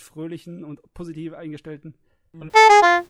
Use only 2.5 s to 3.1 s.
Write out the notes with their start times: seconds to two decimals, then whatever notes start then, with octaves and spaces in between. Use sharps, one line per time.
2.55 A4
2.69 G#4
2.82 F4